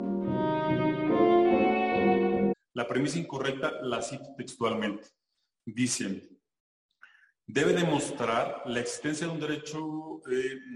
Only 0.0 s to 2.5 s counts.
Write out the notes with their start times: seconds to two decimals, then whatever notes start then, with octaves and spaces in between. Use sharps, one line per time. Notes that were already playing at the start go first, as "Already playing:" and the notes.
Already playing: G3 A#3 C#4 F4 A#4
0.27 C3 D#3 F#3 D#4
0.68 C3 D#3 F#3
1.09 A3 C#4 E4 F4 A4 C5
1.50 A3 C#4 E4 F#4 A4 C5
1.92 G3 C4 F4 A#4
2.32 G3 C4 F4 A#4